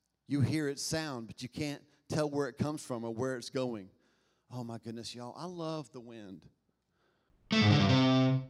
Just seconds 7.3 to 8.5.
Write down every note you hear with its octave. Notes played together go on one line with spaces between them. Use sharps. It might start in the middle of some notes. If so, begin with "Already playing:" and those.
A3
G#2
D3
G2
C3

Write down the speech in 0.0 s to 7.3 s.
you hear its sound, but you can't tell where it comes from or where it's going. Oh my goodness, y'all, I love the wind.